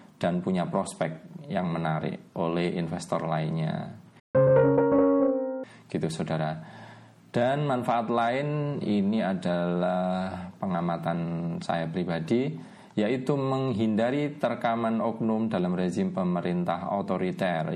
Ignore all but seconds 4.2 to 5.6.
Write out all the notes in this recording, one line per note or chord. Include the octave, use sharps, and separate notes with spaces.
C#3 C5
C5
A#4
C#4
A#4
C#4
A#4
C4